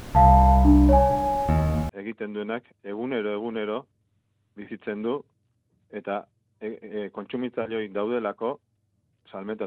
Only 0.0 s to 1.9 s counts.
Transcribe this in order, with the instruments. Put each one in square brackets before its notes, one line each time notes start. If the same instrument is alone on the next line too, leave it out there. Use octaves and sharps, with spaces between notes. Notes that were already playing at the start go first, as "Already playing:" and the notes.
[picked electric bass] C2 [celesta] F5 A5
[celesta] D4
C#5 G#5
[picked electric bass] D#2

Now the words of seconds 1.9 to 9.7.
egiten duenak, egunero, egunero, bizitzen du, eta e, e, daudelako salmenta